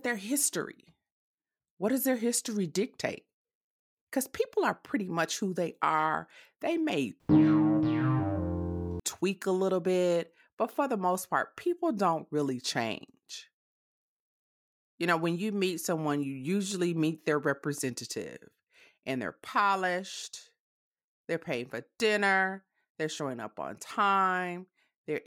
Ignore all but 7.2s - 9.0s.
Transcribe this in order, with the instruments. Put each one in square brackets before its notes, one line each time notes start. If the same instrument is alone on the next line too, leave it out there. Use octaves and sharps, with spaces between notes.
[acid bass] A2 [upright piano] D#3
[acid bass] A#2
C3
G2
F2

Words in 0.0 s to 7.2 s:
their history. What does their history dictate? Because people are pretty much who they are. They may